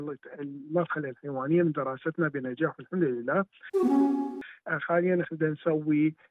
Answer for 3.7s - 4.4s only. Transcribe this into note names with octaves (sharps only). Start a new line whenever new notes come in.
G4
F#4
B3
C#4